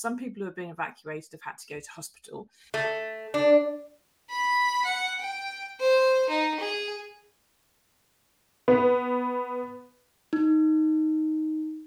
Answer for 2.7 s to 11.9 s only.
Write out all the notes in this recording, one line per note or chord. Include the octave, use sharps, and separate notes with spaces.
A3
D4
B5
F#5
G5
C5
D#4
G#4
B3
D#4